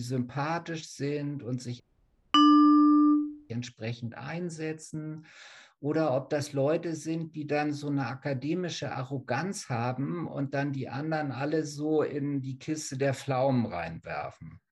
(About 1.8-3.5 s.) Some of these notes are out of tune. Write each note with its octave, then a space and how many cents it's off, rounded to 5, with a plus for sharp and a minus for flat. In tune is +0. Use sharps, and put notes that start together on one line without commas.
D4 +25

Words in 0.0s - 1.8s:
sympathisch sind und sich